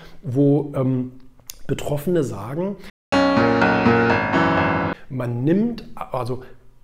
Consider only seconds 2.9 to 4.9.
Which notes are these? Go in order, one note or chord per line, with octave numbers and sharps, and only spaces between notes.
B1 C#4
A#2 A#3
B1
A#2 A#3
G#1
F#2 E3
G#1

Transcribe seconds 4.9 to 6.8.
man nimmt, also